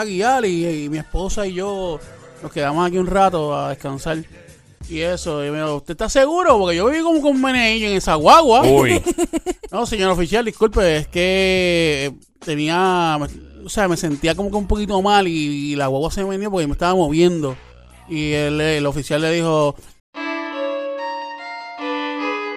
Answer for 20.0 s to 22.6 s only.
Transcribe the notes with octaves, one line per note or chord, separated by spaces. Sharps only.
D4 E4
C#5
A#5
F5
D4 B4
G#4 B4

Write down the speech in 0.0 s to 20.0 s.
Guiar y, y mi esposa y yo nos quedamos aquí un rato a descansar. Y eso, y me dijo, ¿usted está seguro? Porque yo viví como con un meneillo en esa guagua. Uy. No, señor oficial, disculpe, es que tenía, o sea, me sentía como que un poquito mal y, y la guagua se me venía porque me estaba moviendo. Y el, el oficial le dijo,